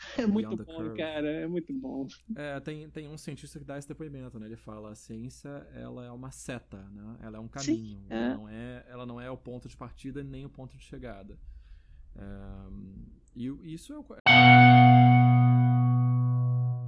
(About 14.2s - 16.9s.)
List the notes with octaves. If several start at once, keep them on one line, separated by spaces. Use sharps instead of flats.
B2 F5 F#5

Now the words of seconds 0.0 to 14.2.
é muito bom, Curve. cara, é muito bom. É, tem, tem um cientista que dá esse depoimento, né? Ele fala a ciência ela é uma seta, né? Ela é um caminho. Sim, é. Ela, não é, ela não é o ponto de partida nem o ponto de chegada. E isso é,